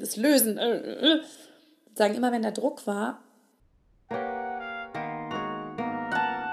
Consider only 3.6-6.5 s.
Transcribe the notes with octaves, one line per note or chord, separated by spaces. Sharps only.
A#3 G4 A#4 B4 C#5 F#5
F5
D#3 A#3 B3 C6
G#3 F#4 A#4 C#5 F7
G#2 A#3 B3 A#4
F#5 A5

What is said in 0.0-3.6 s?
es lösen, äh, äh, sagen immer, wenn der Druck war,